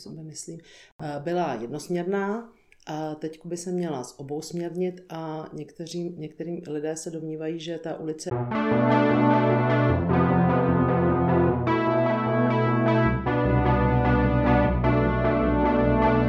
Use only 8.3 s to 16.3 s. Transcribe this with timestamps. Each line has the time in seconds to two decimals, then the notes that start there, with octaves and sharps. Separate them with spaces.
8.31 B2
8.51 A3 D4
8.71 B2
8.90 A3 D4
9.10 B2
9.31 A3 D4
9.49 B2
9.70 A3 D4
9.89 F2
10.09 C3 F3 B3
10.29 F2
10.49 C3 F3 B3
10.68 F2
10.88 C3 F3 B3
11.08 F2
11.28 C3 F3 B3
11.48 B2
11.67 A3 E4
11.87 B2
12.06 A3 E4
12.26 B2
12.46 A3 E4
12.66 B2
12.86 A3 E4
13.05 C2
13.26 B2 B3 D4
13.45 C2
13.65 B2 B3 D4
13.84 C2
14.05 B2 B3 D4
14.24 C2
14.44 B2 B3 D4
14.64 B1
14.84 B2 A3 D4
15.03 B1
15.23 B2 A3 D4
15.42 B1
15.63 B2 A3 D4
15.82 B1
16.02 B2 A3 D4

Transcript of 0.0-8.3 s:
myslím, byla jednosměrná, a teď by se měla obousměrnit a někteří, některým lidé se domnívají, že ta ulice